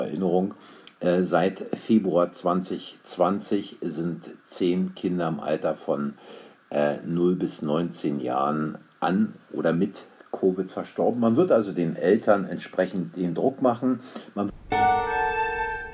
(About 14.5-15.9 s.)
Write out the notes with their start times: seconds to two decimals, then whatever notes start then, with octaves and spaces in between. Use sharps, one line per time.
14.72 D4 A4 A#4 F#5
15.07 G5 A5